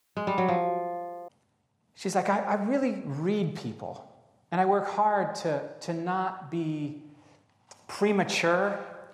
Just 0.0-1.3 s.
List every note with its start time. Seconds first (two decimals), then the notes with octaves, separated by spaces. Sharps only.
0.17 G#3
0.27 G3
0.38 F#3
0.48 F3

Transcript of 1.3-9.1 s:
she's like, I, I really read people and I work hard to to not be premature